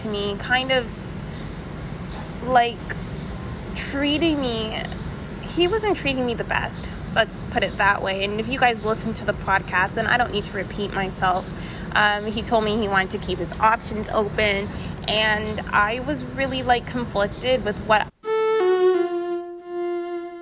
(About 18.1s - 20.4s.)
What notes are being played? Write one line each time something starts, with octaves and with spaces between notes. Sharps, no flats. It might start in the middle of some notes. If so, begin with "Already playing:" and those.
A4
F#4
F4
F4